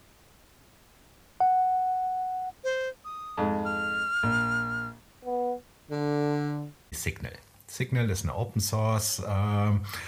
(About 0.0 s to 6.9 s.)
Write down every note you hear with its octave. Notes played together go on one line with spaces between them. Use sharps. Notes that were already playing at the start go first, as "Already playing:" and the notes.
F#5
C5
D#6
F2 G#2
F6
A#1
B3
D3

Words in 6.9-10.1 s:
Signal. Signal ist eine Open Source äh,